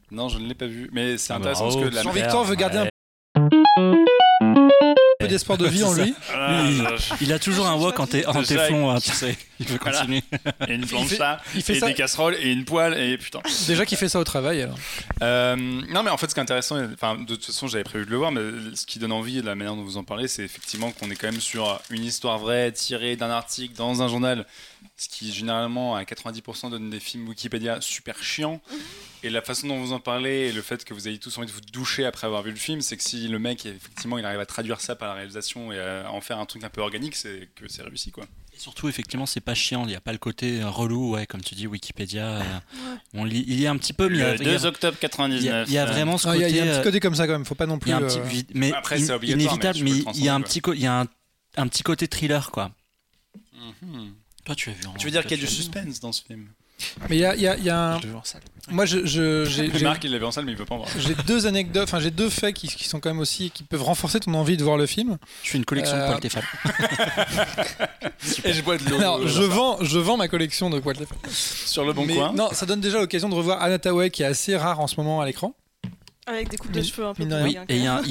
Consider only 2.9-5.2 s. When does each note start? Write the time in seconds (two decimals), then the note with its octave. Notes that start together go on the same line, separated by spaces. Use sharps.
3.36 D3
3.52 D#4
3.65 G#5
3.77 F#3
3.93 E4
4.07 B4
4.20 F#5
4.41 A2
4.56 C#4
4.69 C#5
4.81 D4
4.97 C5